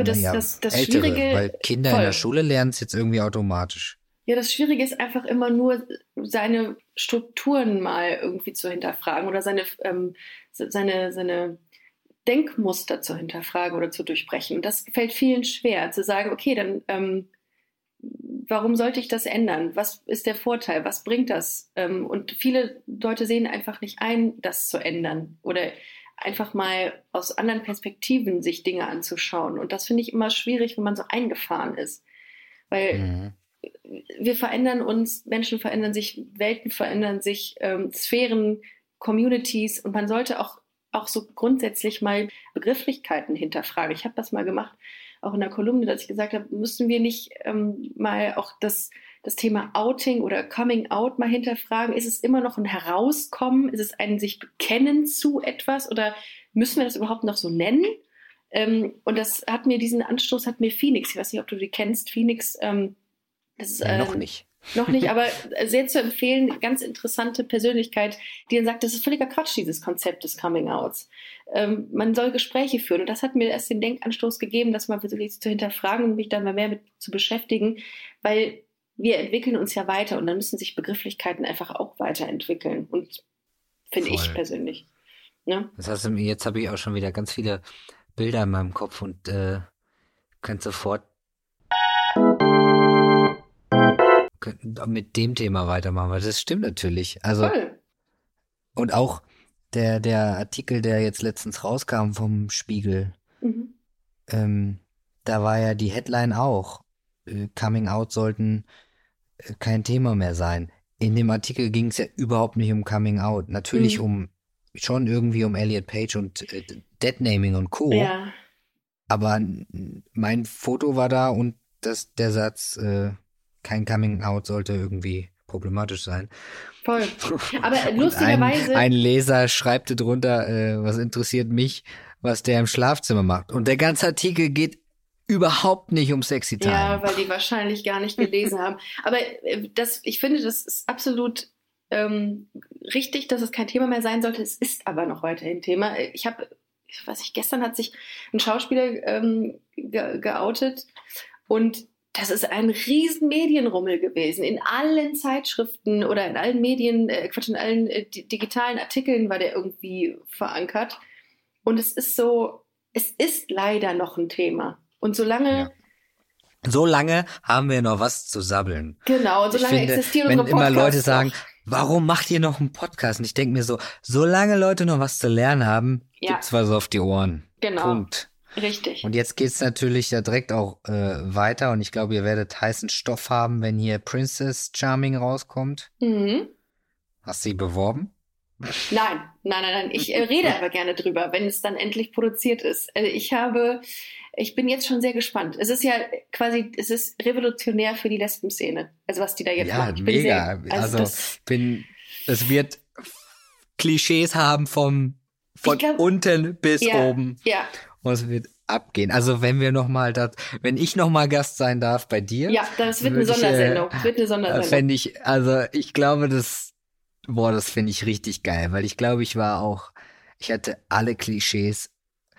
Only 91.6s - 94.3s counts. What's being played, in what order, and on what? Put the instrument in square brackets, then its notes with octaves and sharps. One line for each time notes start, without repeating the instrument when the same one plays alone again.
[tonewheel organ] F#5 G#5 A#5
G#3 B3 E4
D3 A3 G4 C6
B2 G#3 E4 C5 G5
F4 F#4 A4 B4 C5 E5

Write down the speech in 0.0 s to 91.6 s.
dass naja, das, das Ältere, Schwierige. weil Kinder voll. in der Schule lernen es jetzt irgendwie automatisch. Ja, das Schwierige ist einfach immer nur, seine Strukturen mal irgendwie zu hinterfragen oder seine, ähm, seine, seine Denkmuster zu hinterfragen oder zu durchbrechen. Und das fällt vielen schwer, zu sagen, okay, dann ähm, warum sollte ich das ändern? Was ist der Vorteil? Was bringt das? Ähm, und viele Leute sehen einfach nicht ein, das zu ändern oder einfach mal aus anderen Perspektiven sich Dinge anzuschauen. Und das finde ich immer schwierig, wenn man so eingefahren ist. Weil Mhm. wir verändern uns, Menschen verändern sich, Welten verändern sich, ähm, Sphären, Communities und man sollte auch, auch so grundsätzlich mal Begrifflichkeiten hinterfragen. Ich habe das mal gemacht, auch in der Kolumne, dass ich gesagt habe, müssen wir nicht ähm, mal auch das, das Thema Outing oder Coming Out mal hinterfragen? Ist es immer noch ein Herauskommen? Ist es ein sich bekennen zu etwas oder müssen wir das überhaupt noch so nennen? Ähm, und das hat mir diesen Anstoß, hat mir Phoenix, ich weiß nicht, ob du die kennst, Phoenix, ähm, das ist, Ja, noch ähm, nicht. Noch nicht, aber sehr zu empfehlen, ganz interessante Persönlichkeit, die dann sagt, das ist völliger Quatsch, dieses Konzept des Coming-Outs. Ähm, man soll Gespräche führen. Und das hat mir erst den Denkanstoß gegeben, das mal wirklich zu hinterfragen und mich dann mal mehr mit zu beschäftigen, weil wir entwickeln uns ja weiter und dann müssen sich Begrifflichkeiten einfach auch weiterentwickeln. Und finde ich persönlich. Ne? Das heißt, jetzt habe ich auch schon wieder ganz viele Bilder in meinem Kopf und äh, könnt sofort